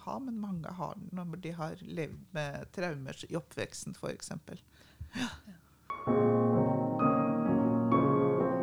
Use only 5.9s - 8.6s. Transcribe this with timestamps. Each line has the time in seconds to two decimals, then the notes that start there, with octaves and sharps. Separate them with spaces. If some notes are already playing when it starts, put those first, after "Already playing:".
Already playing: C#6
6.07 A#2 G#3 C4
6.53 D#3 F#3 C4
6.99 D#3 A#3 C#4 D#6
7.45 A#2 F#3 C#4
7.92 C#3 F3 G#3 C#6
8.38 F3 C4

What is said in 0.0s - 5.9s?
ha, men mange har den når de har levd med traumer i oppveksten, f.eks. Ja.